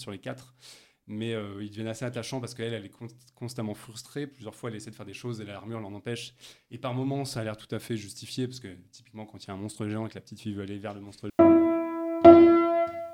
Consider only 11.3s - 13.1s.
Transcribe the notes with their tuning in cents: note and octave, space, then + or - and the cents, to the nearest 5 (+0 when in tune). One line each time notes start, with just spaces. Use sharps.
E4 +10
E4 +40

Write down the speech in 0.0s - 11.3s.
sur les quatre, mais euh, ils deviennent assez attachants parce qu'elle, elle est con- constamment frustrée. Plusieurs fois, elle essaie de faire des choses et l'armure l'en empêche. Et par moments, ça a l'air tout à fait justifié parce que, typiquement, quand il y a un monstre géant et que la petite fille veut aller vers le monstre